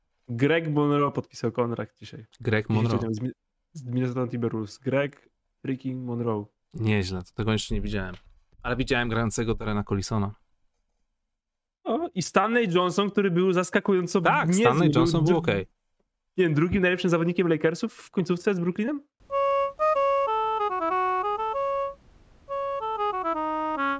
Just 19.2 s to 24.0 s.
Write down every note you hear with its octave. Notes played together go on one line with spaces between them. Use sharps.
C#5
D#5
C#5
A4
G#4
F#4
E4
F#4
G#4
A4
C#5
C#5
A4
G#4
F#4
E4
D#4
C#4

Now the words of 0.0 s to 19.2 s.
Greg Monroe podpisał kontrakt dzisiaj. Greg Monroe z Minnesota Timberwolves. Greg freaking Monroe. Nieźle, to tego jeszcze nie widziałem. Ale widziałem grającego Terena Collisona. O, i Stanley Johnson, który był zaskakująco Tak, niezły. Stanley Johnson był, był ok. Nie wiem, drugim najlepszym zawodnikiem Lakersów w końcówce z Brooklynem?